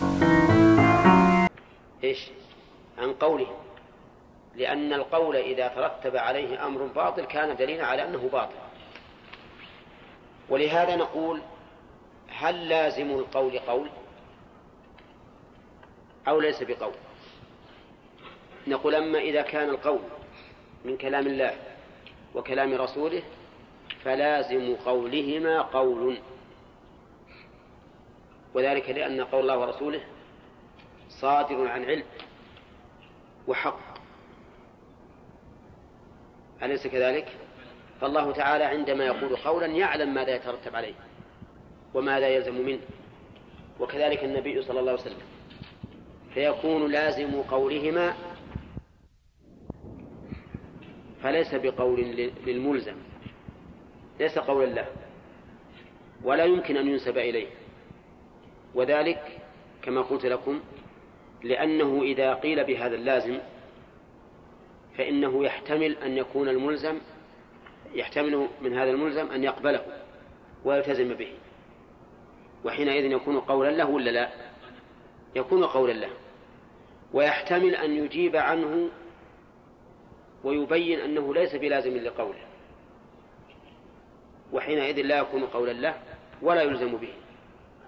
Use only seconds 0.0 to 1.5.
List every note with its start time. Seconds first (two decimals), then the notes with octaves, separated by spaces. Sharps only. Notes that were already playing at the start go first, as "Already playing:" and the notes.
Already playing: F#1
0.21 E3 D#4
0.49 A2 E4
0.77 A1 F4
1.05 F#3 F4